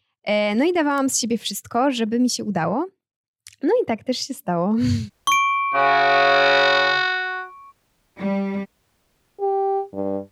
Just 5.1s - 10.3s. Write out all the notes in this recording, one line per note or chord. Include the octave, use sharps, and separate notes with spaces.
C#6 D7
C#3 F#4
G3
G4
G2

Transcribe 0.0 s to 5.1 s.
E, No i dawałam z siebie wszystko, żeby mi się udało. No i tak też się stało.